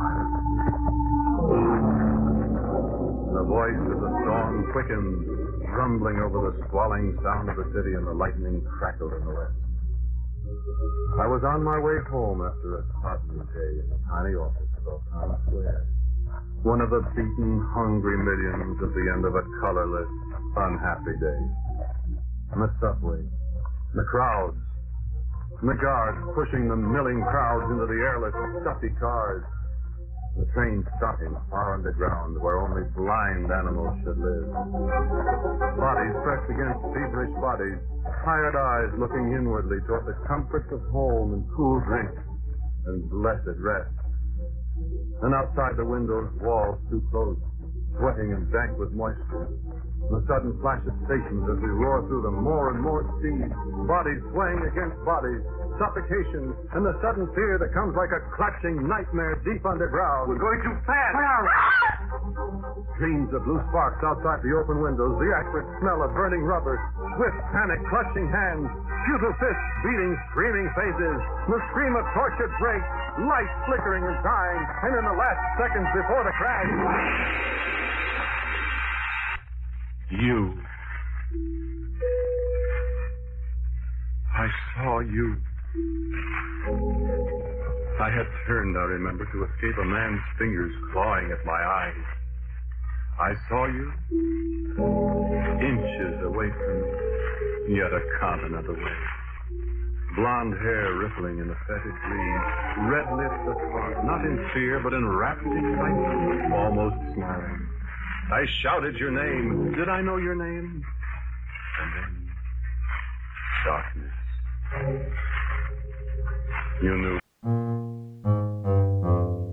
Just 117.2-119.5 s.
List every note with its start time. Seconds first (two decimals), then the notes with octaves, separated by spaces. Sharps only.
117.44 A#2
118.24 G#2
118.64 G2
119.03 F2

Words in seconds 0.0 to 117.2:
Highlands. The voice of the storm quickened, rumbling over the squalling sound of the city, and the lightning crackled in the west. I was on my way home after a sodden day in the tiny office of O'Connor Square. One of the beaten, hungry millions at the end of a colorless, unhappy day. And the subway, the crowds, and the guards pushing the milling crowds into the airless, stuffy cars. The train stopping far underground where only blind animals should live. Bodies pressed against feverish bodies, tired eyes looking inwardly toward the comforts of home and cool drinks and blessed rest. And outside the windows, walls too close, sweating and dank with moisture. And a sudden flash of stations as we roar through them, more and more speed, bodies swaying against bodies, suffocation, and the sudden fear that comes like a clutching nightmare deep underground. We're going too fast. Ah! Streams of blue sparks outside the open windows, the acrid smell of burning rubber, swift panic clutching hands, futile fists beating screaming faces, the scream of tortured brakes, lights flickering and dying, and in the last seconds before the crash. You. I saw you. I had turned, I remember, to escape a man's fingers clawing at my eyes. I saw you inches away from me, yet a continent away. Blonde hair rippling in the fetid breeze, red lips apart, not in fear, but in rapt excitement, almost smiling. I shouted your name. Did I know your name? And then, darkness. You knew,